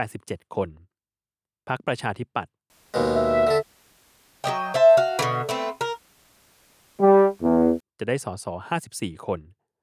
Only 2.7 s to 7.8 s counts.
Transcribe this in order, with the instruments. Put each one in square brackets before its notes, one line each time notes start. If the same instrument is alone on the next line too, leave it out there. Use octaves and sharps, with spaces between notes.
[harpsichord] D#2 B2 G#3
[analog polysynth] E5
[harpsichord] D3 A4
[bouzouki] F#3 B3 D#5 G5
C5 E5 A5
F#4 F5
B2 D3 E3
A3 B3 C4
A#4
[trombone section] G3
E2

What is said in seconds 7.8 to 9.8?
จะได้สส 54 คน